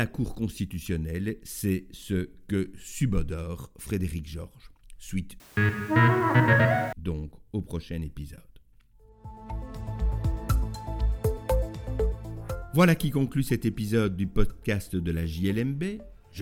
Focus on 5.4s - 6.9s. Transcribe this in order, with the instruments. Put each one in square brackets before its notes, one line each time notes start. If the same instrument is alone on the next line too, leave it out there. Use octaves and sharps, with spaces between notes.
[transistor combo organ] G#2
[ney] D#4
[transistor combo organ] A#2 [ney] E4
[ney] F#4
E4
C#4
[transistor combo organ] B2 [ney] D#4
[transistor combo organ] A#2 [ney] C#5
[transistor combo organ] A#2 [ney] E5
[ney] F#5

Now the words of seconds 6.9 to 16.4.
donc au prochain épisode. Voilà qui conclut cet épisode du podcast de la JLMB. Je